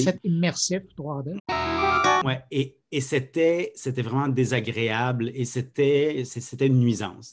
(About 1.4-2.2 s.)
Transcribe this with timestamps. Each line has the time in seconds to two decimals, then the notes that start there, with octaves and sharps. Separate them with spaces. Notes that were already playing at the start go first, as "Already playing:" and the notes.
1.49 F#4 E5 A#5
1.66 E4
1.78 G4 D6
1.92 E6 F6
2.04 F#4 D5 G#5 A5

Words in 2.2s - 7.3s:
Ouais, et, et c'était, c'était vraiment désagréable et c'était, c'était une nuisance.